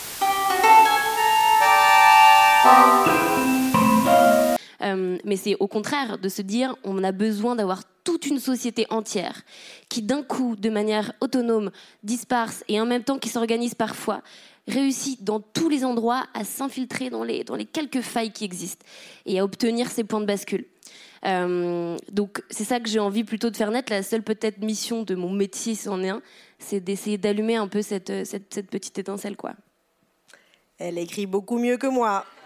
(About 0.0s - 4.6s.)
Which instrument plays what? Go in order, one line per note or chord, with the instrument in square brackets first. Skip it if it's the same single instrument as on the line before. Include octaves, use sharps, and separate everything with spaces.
[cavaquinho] G4
F#4
A4
G#5
[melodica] A4 A#5
D5 G5 A5 A#5
B3 C4 G4 E5
[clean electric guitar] E4 G#4 B4 C5 E5 G5
C4
A3 C4 C5 B5 C6
B3 E4 C#5 D#5 F5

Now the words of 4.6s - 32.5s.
Euh, mais c'est au contraire de se dire on a besoin d'avoir toute une société entière qui d'un coup, de manière autonome, disparse et en même temps qui s'organise parfois, réussit dans tous les endroits à s'infiltrer dans les, dans les quelques failles qui existent et à obtenir ces points de bascule. Euh, donc c'est ça que j'ai envie plutôt de faire naître. La seule peut-être mission de mon métier, si c'en est un, c'est d'essayer d'allumer un peu cette, cette, cette, petite étincelle. quoi. Elle écrit beaucoup mieux que moi,